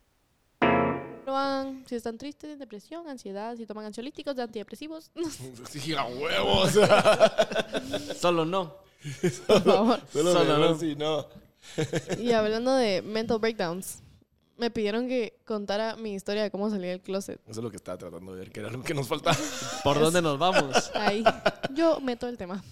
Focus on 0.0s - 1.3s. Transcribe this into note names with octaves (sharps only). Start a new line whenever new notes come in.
F2 C#3 F3 A#3 E4